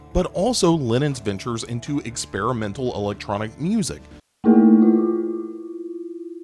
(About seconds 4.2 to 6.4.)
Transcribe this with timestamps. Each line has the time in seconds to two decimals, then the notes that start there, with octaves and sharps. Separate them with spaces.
4.44 A3 A#3 D#4 E4 G#4 A#4
4.81 E4 F4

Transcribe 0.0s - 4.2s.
but also Lennon's ventures into experimental electronic music,